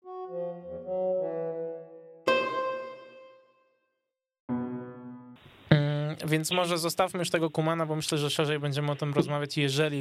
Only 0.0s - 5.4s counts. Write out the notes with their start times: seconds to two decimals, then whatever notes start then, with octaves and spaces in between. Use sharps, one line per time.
0.05 F#4
0.28 F3
0.63 E2
0.84 F#3
1.18 E3
2.28 C5
4.49 B2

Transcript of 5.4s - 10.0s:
Więc może zostawmy już tego Kumana, bo myślę, że szerzej będziemy o tym rozmawiać, jeżeli